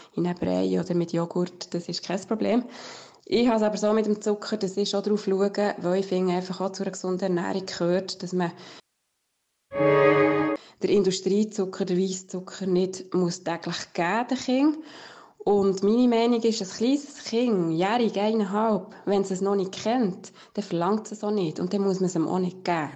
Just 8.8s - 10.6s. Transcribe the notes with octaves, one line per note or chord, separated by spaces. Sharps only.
D3 D#4 G#4 C#5